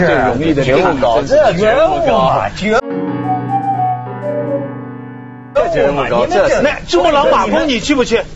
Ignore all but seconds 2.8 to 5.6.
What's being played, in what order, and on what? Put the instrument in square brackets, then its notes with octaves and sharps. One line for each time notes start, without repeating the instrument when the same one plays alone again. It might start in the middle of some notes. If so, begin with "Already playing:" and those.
Already playing: [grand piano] A#3 C#4
D3 F#3
B2 D3
[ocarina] F#5
[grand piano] B2 D3
[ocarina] G5
[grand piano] B2
[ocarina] G5
[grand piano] B2 [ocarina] F#5
[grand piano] G3 B3
[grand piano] A#3 C#4 [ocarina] D5
[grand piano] B2 D3
[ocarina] C#5
[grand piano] B2 D3